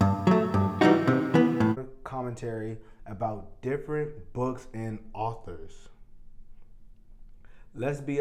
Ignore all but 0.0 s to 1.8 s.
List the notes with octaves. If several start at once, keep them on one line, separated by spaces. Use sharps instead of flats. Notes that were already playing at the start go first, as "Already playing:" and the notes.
G2
F#3 A3
G2
E3 G3 D#4 F#4
C3
E3 B3
A2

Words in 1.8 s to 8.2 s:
commentary about different books and authors. Let's Be